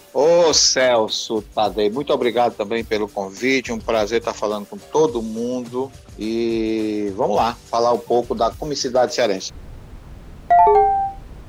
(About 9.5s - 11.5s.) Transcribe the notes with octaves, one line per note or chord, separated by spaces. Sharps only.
F5
A5
G#4
G5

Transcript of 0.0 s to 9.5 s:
Ô Celso Tadei, muito obrigado também pelo convite, um prazer estar falando com todo mundo e vamos lá, falar um pouco da comicidade cearense.